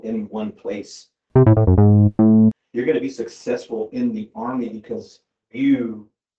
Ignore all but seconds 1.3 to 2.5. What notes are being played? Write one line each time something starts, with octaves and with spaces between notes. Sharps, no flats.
C3
A2
A2
F#2
G#2
A2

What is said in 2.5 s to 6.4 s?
You're going to be successful in the Army because you,